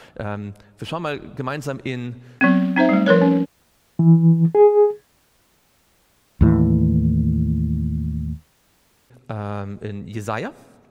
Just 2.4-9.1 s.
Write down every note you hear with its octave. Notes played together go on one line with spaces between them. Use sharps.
F#3 B3 C4
C4 D#4 C5 E5
G3 A3
F3 A#4 B4 C#5
C#4
E3
G#4
D#2 A2 E3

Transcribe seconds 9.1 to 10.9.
ähm, in Jesaja.